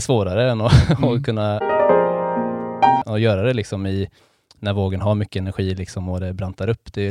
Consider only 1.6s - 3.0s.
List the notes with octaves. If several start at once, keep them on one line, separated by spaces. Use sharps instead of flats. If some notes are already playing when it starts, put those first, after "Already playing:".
Already playing: G#3 G4 A#4
D#5
D5
F3 G#4 C5
A#2
C3 G5 A#5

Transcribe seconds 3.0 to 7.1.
att göra det liksom i, när vågen har mycket energi liksom, och det brantar upp. Det är